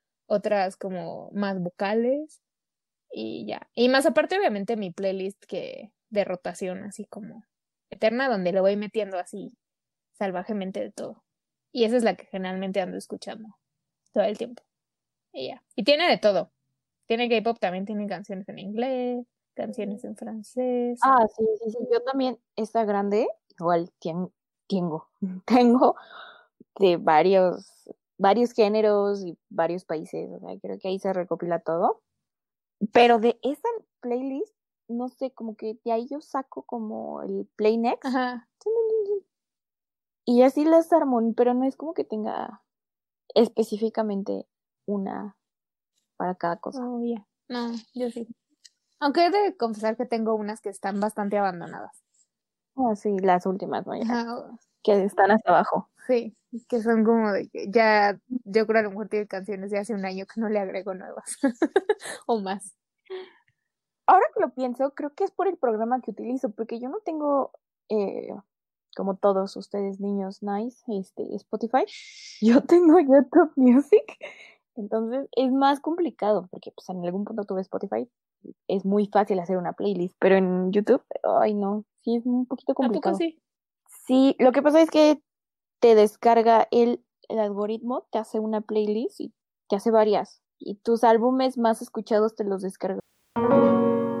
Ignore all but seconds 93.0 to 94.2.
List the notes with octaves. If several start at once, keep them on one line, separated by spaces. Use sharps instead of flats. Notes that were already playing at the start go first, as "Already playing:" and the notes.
A#3
B3
A#2 F#3 A#3 C#4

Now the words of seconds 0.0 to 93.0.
otras como más vocales y ya. Y más aparte, obviamente, mi playlist que de rotación, así como eterna, donde le voy metiendo así salvajemente de todo. Y esa es la que generalmente ando escuchando todo el tiempo. Y ya. Y tiene de todo. Tiene K-pop, también tiene canciones en inglés, canciones en francés. Ah, sí, sí, sí. Yo también, esta grande, igual tengo, tengo de varios, varios géneros y varios países. O sea, creo que ahí se recopila todo. Pero de esa playlist, no sé, como que de ahí yo saco como el Play Next. Ajá. Y así las armon, pero no es como que tenga específicamente una para cada cosa. Oh, ya. No, yo sí. Aunque he de confesar que tengo unas que están bastante abandonadas. Ah, sí, las últimas, ¿no? Que están hasta abajo. Sí, que son como de que ya, yo creo a lo mejor tiene canciones de hace un año que no le agrego nuevas. o más. Ahora que lo pienso, creo que es por el programa que utilizo, porque yo no tengo, eh, como todos ustedes niños nice, este, Spotify. Yo tengo YouTube Music. Entonces es más complicado, porque pues en algún punto tuve Spotify, es muy fácil hacer una playlist, pero en YouTube, ay no, sí es un poquito complicado. sí? Sí, lo que pasa es que te descarga el, el algoritmo, te hace una playlist y te hace varias. Y tus álbumes más escuchados te los descarga